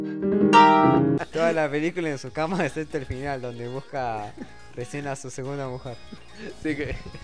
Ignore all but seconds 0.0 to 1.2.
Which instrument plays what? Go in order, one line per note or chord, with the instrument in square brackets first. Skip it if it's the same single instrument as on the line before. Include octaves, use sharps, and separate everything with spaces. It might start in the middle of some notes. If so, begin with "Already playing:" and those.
Already playing: [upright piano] D#3 G3
G3
G#3
D#3 G3
[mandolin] G4 A#4 E5
[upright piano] C#3 E3
C#3 E3